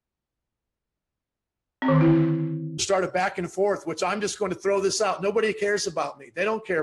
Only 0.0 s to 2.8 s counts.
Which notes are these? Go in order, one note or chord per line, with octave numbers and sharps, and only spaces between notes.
C4
D#3
D3
E4